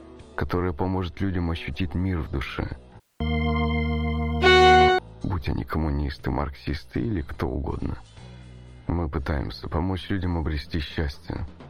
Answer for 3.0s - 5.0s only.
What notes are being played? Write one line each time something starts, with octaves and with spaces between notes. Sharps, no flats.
D#2 A#3 C6
F#4 F#5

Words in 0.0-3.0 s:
которая поможет людям ощутить мир в душе,